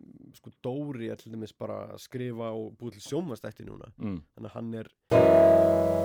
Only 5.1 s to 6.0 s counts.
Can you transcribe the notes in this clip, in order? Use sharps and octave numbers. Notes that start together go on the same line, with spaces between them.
F#2 E3 G#3 E4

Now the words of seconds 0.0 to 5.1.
sko Dóri er til dæmis bara að skrifa og búið til sjónvastætti núna. Mm, þannig að hann er